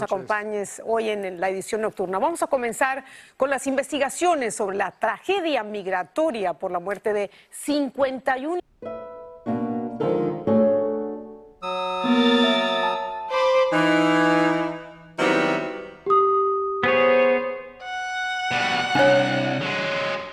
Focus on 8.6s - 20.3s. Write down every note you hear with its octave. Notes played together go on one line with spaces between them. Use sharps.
B4 E5
B2 A#3 D4 F#4
D3 D#3 F3 G#3 A4 A#4
A3 D4 F#4 G#4 A4 C#5
F#3 D#6 E6
A#3 B3 A#4 A6
E5
A5
C5 B5 D6
E3 D#4
D#3 F#3 G3 B3 C4 E4
G4 D#6
B3 G#4 C5 C#5
F#5
B2 G3
C2 D4 C#5
F#3 G#3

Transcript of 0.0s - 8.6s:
acompañes hoy en la edición nocturna. Vamos a comenzar con las investigaciones sobre la tragedia migratoria por la muerte de 51